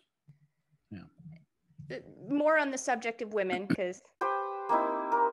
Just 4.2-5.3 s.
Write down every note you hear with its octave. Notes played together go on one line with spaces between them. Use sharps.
G4 B4 C5 G5
A#3 C4 D#4 E4
A#4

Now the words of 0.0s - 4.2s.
Yeah. More on the subject of women, because